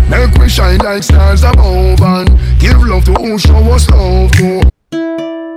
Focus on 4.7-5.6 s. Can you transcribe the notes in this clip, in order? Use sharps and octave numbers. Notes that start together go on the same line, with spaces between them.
E4
D5